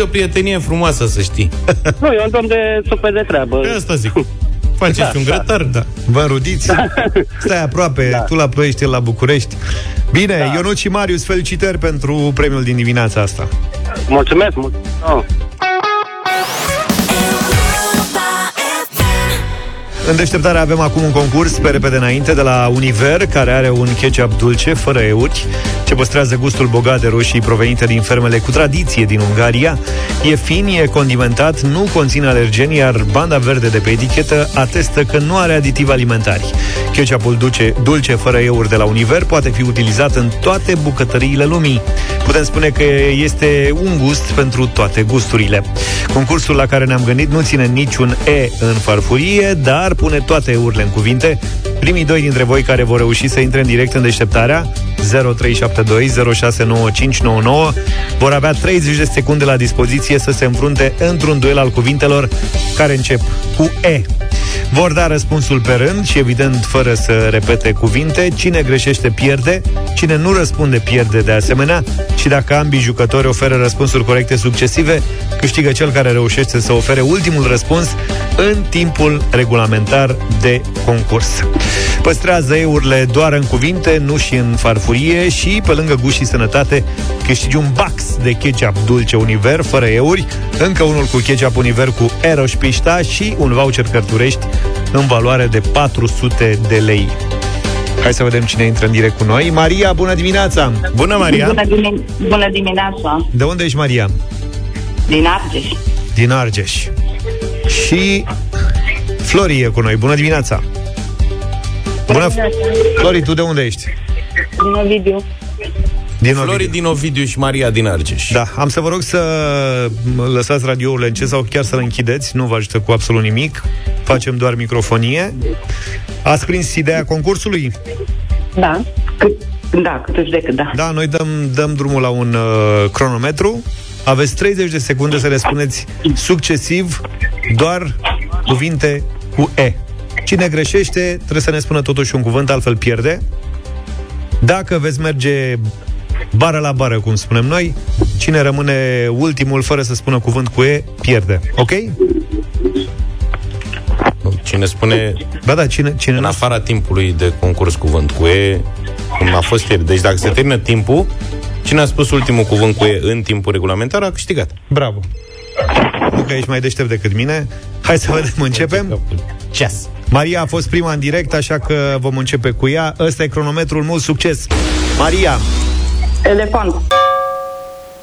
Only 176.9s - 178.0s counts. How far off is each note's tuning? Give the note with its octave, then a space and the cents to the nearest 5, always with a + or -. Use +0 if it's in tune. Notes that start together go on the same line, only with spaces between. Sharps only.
C#5 -35 F#5 +0 D6 +0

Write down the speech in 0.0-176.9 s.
o prietenie frumoasă, să știi. Nu, eu un domn de super de treabă. Asta zic. Faceți Da, un da. grătar. Da. Vă înrudiți? Stai aproape, da. tu la Ploiești, el la București. Bine, da. Ionut și Marius, felicitări pentru premiul din dimineața asta. Mulțumesc mult. Oh. În deșteptare avem acum un concurs pe repede înainte de la Univer, care are un ketchup dulce, fără euri, ce păstrează gustul bogat de roșii provenite din fermele cu tradiție din Ungaria. E fin, e condimentat, nu conține alergeni, iar banda verde de pe etichetă atestă că nu are aditivi alimentari. Ketchupul dulce, dulce fără euri de la Univer poate fi utilizat în toate bucătăriile lumii. Putem spune că este un gust pentru toate gusturile. Concursul la care ne-am gândit nu ține niciun E în farfurie, dar pune toate eurile în cuvinte. Primii doi dintre voi care vor reuși să intre în direct în deșteptarea 0372 069599 vor avea 30 de secunde la dispoziție să se înfrunte într-un duel al cuvintelor care încep cu E. Vor da răspunsul pe rând și, evident, fără să repete cuvinte. Cine greșește pierde, cine nu răspunde pierde de asemenea și dacă ambii jucători oferă răspunsuri corecte succesive, câștigă cel care reușește să ofere ultimul răspuns în timpul regulamentar de concurs. Păstrează eurile doar în cuvinte, nu și în farfurie și, pe lângă gust și sănătate, câștigi un box de ketchup dulce Univer, fără euri, încă unul cu ketchup Univer cu Eroș Pișta și un voucher cărturești în valoare de 400 de lei. Hai să vedem cine intră în direct cu noi. Maria, bună dimineața! Bună, Maria! Bună, dimin- bună dimineața! De unde ești, Maria? Din Argeș. Din Argeș. Și Flori e cu noi. Bună dimineața! Bună, Flori, tu de unde ești? Din Ovidiu. Din Flori din Ovidiu și Maria din Argeș. Da, am să vă rog să lăsați radiourile încet sau chiar să-l închideți, nu vă ajută cu absolut nimic. Facem doar microfonie. Ați prins ideea concursului? Da. Cât, da, cât de cât, da. Da, noi dăm, dăm drumul la un uh, cronometru. Aveți 30 de secunde să răspundeți succesiv doar cuvinte cu E. Cine greșește trebuie să ne spună totuși un cuvânt, altfel pierde. Dacă veți merge bară la bară, cum spunem noi, cine rămâne ultimul fără să spună cuvânt cu E, pierde. Ok? Cine spune Ba da, cine, cine în nu- afara timpului de concurs cuvânt cu E, cum a fost ieri. Deci dacă se termină timpul, cine a spus ultimul cuvânt cu E în timpul regulamentar a câștigat. Bravo. Nu că ești mai deștept decât mine. Hai să vedem, începem? Ceas. Maria a fost prima în direct, așa că vom începe cu ea. Ăsta e cronometrul, mult succes! Maria, Elefant.